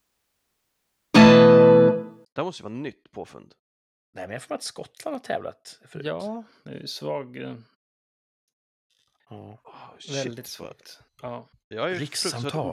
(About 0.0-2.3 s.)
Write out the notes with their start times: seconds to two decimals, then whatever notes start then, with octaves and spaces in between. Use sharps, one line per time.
1.14 B2 E3 A3 B4 D#5 A5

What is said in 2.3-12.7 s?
Det här måste ju vara nytt påfund. Nej, men jag får att Skottland har tävlat förut. ja, det är ju svag. eh, Ja. Oh, shit. Väldigt svagt. Ja. Jag är ju Rikssamtal.